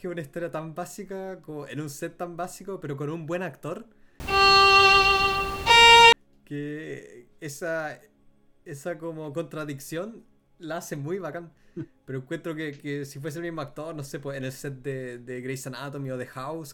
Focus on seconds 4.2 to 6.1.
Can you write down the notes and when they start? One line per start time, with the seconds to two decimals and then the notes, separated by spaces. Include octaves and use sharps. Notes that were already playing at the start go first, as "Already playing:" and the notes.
4.31 G4
5.68 A#4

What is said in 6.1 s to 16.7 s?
que esa, esa como contradicción la hace muy bacán. Pero encuentro que, si fuese el mismo actor, no sé, pues en el set de, de Grey's Anatomy o de House,